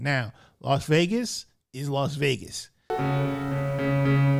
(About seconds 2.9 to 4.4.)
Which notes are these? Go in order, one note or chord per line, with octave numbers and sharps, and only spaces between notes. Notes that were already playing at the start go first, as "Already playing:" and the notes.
Already playing: F#4 A4
C#3
C#3
C#3
C#3
C#3